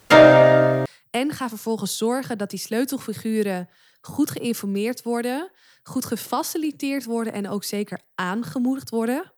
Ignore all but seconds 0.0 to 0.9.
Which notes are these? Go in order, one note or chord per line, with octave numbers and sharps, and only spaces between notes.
C3 D#4 D5 F5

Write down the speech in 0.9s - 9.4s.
En ga vervolgens zorgen dat die sleutelfiguren goed geïnformeerd worden, goed gefaciliteerd worden en ook zeker aangemoedigd worden.